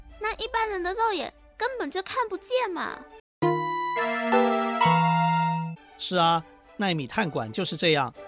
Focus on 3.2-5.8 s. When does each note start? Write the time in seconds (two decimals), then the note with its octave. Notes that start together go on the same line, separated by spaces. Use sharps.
3.42 D#3 F4 B5
3.96 A#3 E5 A6 C7
4.32 G4 B4 A5 E6
4.81 E3 F5 A#5 B5 C#6 E7